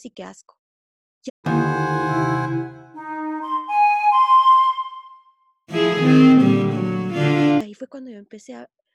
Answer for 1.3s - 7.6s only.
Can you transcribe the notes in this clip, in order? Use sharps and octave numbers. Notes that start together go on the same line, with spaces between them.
D#2 D3 E4 C5 F#5 G#5
C3 E4
D#4
C6
G#5
C6
F3 E4 G#4
D#3 C4
A#2 D3 G3
F#3
D3 D4 F4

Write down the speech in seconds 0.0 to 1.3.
sí que asco. Y